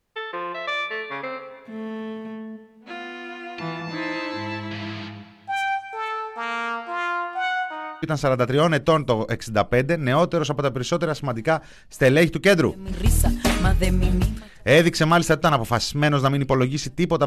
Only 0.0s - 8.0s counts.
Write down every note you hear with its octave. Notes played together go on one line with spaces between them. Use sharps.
A4
F3
E5
D5
A3
C#3
C4
A3
B3 F4
E3 A5
D#4 E4 C5 E5
G#2
E3 F3
G5
A4
A#3
F4
F#5
D#4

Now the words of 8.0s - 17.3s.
Ήταν 43 ετών το 65, νεότερος από τα περισσότερα σημαντικά στελέχη του κέντρου. Mi risa, más de mi misma Έδειξε μάλιστα ότι ήταν αποφασισμένος να μην υπολογίσει τίποτα